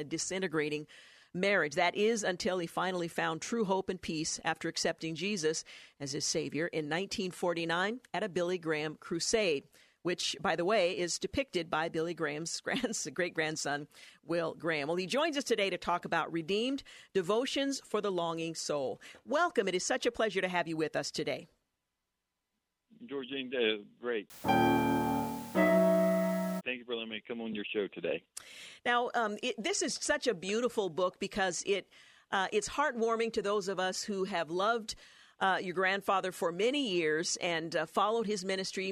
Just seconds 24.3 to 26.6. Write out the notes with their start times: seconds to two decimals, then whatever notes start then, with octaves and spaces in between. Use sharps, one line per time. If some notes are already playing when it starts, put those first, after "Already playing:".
24.44 D#1 A#2 C#4 G5
25.55 F#3 D#4 C#5 E5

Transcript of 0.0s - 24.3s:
a disintegrating marriage. That is until he finally found true hope and peace after accepting Jesus as his Savior in 1949 at a Billy Graham crusade which, by the way, is depicted by Billy Graham's great grandson, Will Graham. Well, he joins us today to talk about Redeemed Devotions for the Longing Soul. Welcome. It is such a pleasure to have you with us today. Georgene, uh, great.